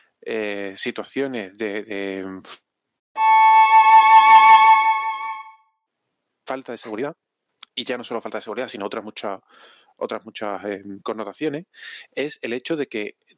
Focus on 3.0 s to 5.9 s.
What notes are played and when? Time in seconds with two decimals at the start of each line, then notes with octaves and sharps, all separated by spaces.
3.18 A5 C#6